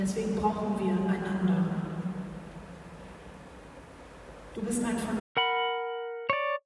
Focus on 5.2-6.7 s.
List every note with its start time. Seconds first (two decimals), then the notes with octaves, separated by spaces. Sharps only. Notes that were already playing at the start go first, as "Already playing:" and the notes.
5.37 A#4 F#5 B5
6.30 C#5 D5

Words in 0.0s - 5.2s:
deswegen brauchen wir einander. Du bist ein von